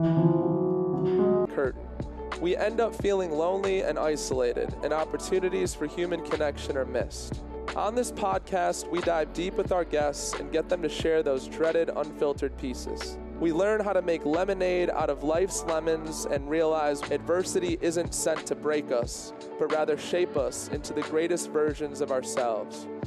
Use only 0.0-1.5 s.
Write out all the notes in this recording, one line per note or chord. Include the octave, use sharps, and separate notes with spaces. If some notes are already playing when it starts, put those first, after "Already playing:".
Already playing: E3
F3
F#3
F#3
G#3